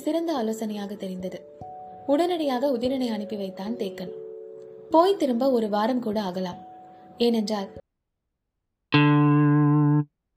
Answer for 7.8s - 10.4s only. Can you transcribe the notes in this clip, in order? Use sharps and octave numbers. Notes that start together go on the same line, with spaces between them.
D3